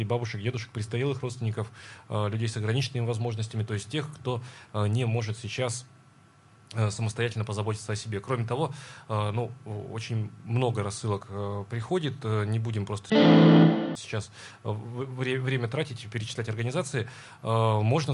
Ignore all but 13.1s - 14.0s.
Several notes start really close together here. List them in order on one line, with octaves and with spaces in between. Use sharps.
A3 D4 C4 E3